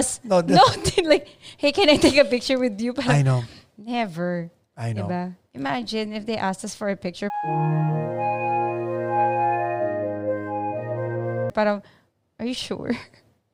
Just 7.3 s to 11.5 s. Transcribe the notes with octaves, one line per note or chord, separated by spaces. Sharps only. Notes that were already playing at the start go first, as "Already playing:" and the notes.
Already playing: G#5
D#3 F4
D#5
A#2 C5
G#5
F4
D#5
C5
G#5
F4
D#5
G#2 D#5
C5
C5
G#5
A#2 D#5
C5
C5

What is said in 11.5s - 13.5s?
Parang, are you sure?